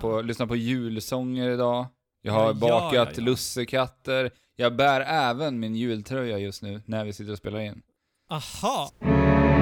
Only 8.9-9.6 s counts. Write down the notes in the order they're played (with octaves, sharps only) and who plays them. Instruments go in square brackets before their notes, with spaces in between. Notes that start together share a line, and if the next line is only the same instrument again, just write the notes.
[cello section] D2 C#3 F#3 A3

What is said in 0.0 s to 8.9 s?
på, lyssnat på julsånger idag. Jag har ja, bakat ja, ja. lussekatter. Jag bär även min jultröja just nu, när vi sitter och spelar in. Aha!